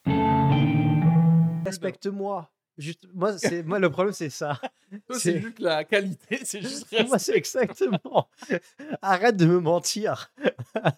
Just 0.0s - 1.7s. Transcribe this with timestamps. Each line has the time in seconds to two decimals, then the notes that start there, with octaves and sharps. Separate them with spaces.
0.07 F2 C#3 A3 A4
0.49 A#2 D3 D#3 G5
1.02 E3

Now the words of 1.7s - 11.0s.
respecte-moi. Juste, moi, c'est, moi, le problème, c'est ça. C'est- juste la qualité, c'est juste Moi, c'est exactement. Arrête de me mentir.